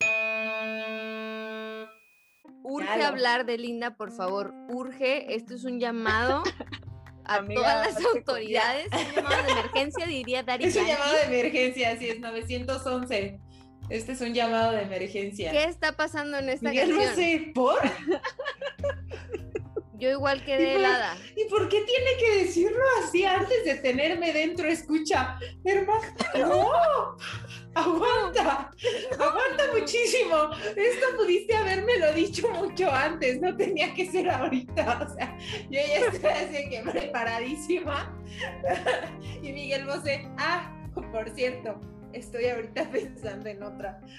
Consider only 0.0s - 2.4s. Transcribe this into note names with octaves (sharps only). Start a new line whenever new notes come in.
A4 E5 D#7